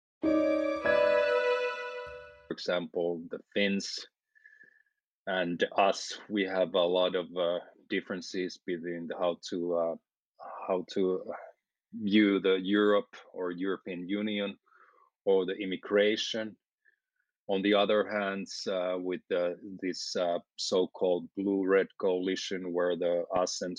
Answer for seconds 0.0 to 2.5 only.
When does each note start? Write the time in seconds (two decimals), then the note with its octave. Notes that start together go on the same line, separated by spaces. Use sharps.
0.23 D#4 C#5 D5 D6
0.85 B4 D5 D#5 E6 F#6 G#6